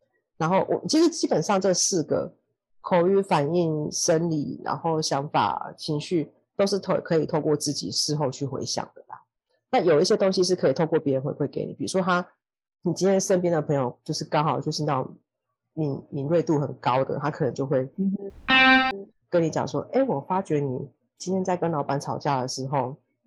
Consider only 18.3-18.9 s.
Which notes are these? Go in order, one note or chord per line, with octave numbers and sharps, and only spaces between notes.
C4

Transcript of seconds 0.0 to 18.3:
然后我其实基本上这四个口语、反应、生理，然后想法、情绪，都是透可以透过自己事后去回想的吧。那有一些东西是可以透过别人回馈给你，比如说他，你今天身边的朋友就是刚好就是那种敏敏锐度很高的，他可能就会